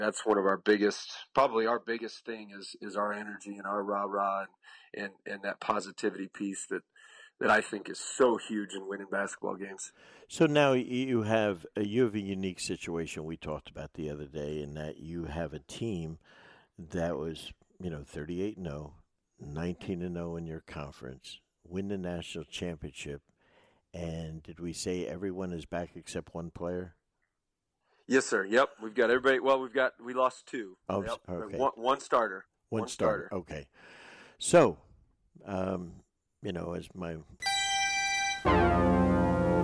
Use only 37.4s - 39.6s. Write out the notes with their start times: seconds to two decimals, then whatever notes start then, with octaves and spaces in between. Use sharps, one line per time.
37.42 G5 B6
38.45 B1 F2 F3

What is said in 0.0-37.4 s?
That's one of our biggest, probably our biggest thing is is our energy and our rah rah and and and that positivity piece that that I think is so huge in winning basketball games. So now you have a, you have a unique situation we talked about the other day, in that you have a team that was you know 38 and 0, 19 and 0 in your conference, win the national championship, and did we say everyone is back except one player? Yes, sir. Yep, we've got everybody. Well, we've got we lost two. Oh, yep. okay. One, one starter. One, starter. Okay. So, um, you know, as my